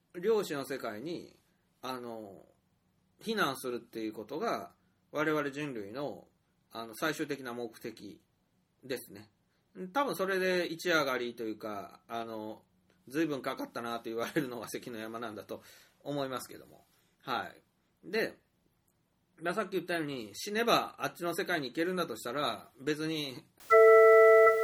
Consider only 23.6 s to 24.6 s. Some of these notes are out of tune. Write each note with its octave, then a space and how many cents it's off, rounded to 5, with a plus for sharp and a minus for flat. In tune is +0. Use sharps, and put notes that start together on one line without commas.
A4 +15 E5 +0